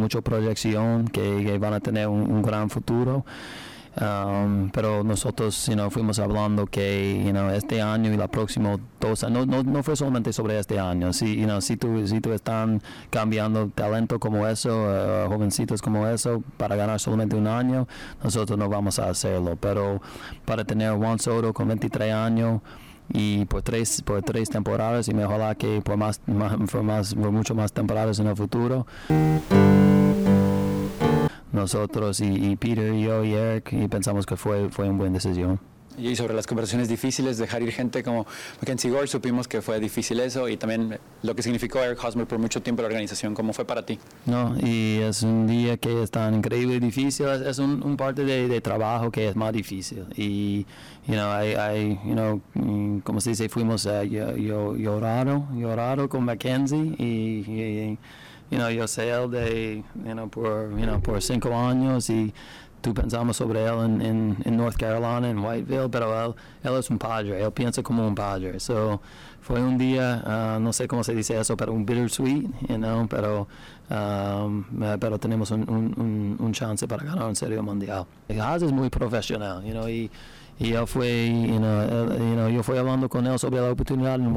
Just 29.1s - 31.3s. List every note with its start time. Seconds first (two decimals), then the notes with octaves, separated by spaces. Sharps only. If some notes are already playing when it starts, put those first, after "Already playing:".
Already playing: D#2 D#3
29.51 G2 D3 G3
30.26 G2 D3
31.00 D#2 D3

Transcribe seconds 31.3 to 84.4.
nosotros y, y Peter y yo y Eric y pensamos que fue fue una buena decisión Y sobre las conversaciones difíciles, dejar ir gente como Mackenzie Gore, supimos que fue difícil eso y también lo que significó Eric Hosmer por mucho tiempo la organización. ¿Cómo fue para ti? no y es un día que es tan increíble y difícil es, es un, un parte de, de trabajo que es más difícil y you know hay, hay you know mm, como se dice fuimos a yo, yo, llorado llorado con Mackenzie y, y you know, yo sé él de, you know, por, you know, por cinco años y tú pensamos sobre él en, en, en North Carolina, en Whiteville, pero él, él es un padre, él piensa como un padre. So, fue un día, ah, no sé cómo se dice eso, pero un bittersweet, you know, pero, um, eh, pero tenemos un, un, un, un chance para ganar un serie mundial. Haas es muy profesional, you know, y, y él fue, you know, él- you know, yo fui hablando con él sobre la oportunidad en